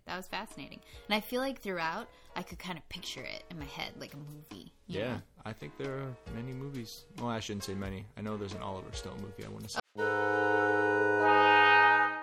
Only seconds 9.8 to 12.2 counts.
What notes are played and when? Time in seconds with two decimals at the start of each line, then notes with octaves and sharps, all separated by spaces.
9.98 G#2 A4 B4 A#5
11.20 D#4 G#5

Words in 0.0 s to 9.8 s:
That was fascinating. And I feel like throughout I could kind of picture it in my head like a movie. Yeah, know? I think there are many movies. Well, I shouldn't say many. I know there's an Oliver Stone movie I want to say.